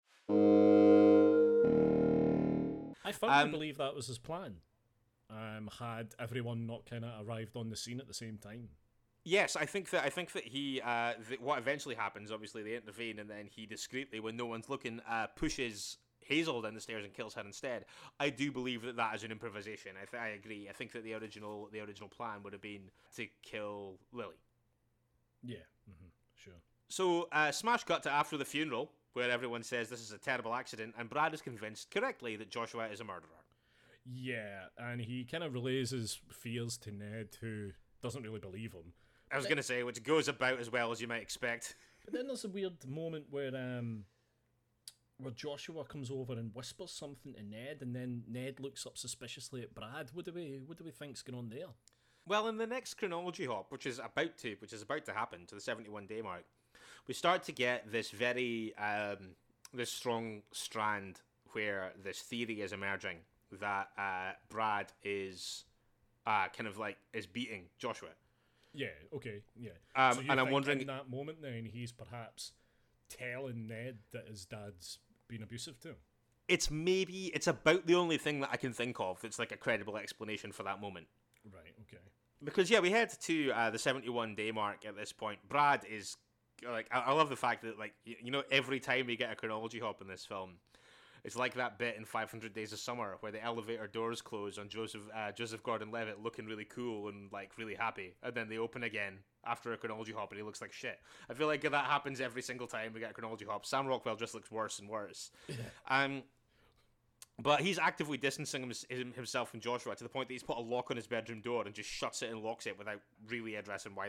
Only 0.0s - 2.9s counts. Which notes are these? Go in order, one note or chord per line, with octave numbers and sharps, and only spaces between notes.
G#2 A#4
D#1